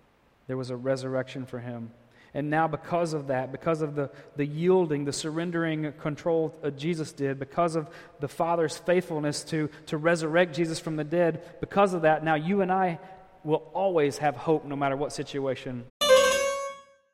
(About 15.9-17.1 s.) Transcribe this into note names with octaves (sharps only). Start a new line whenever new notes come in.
D5
C5
C#5
C5
C#5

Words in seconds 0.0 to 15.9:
There was a resurrection for him. And now, because of that, because of the, the yielding, the surrendering control uh, Jesus did, because of the Father's faithfulness to, to resurrect Jesus from the dead, because of that, now you and I will always have hope no matter what situation